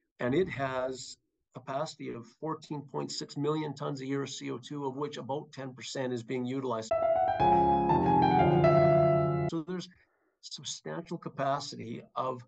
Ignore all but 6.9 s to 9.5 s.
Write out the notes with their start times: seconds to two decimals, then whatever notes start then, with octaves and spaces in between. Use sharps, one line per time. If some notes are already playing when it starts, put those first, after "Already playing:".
6.91 E5
7.02 F5
7.16 F#5
7.28 G5
7.40 C#2 C#3 F3 G#5
7.89 F2 C3 D#3 A5
8.06 G#5
8.22 G5
8.31 F#5
8.38 F#2 D3 F3 F5
8.64 E5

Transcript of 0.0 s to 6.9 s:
and it has capacity of 14.6 million tons a year of CO2, of which about 10% is being utilized.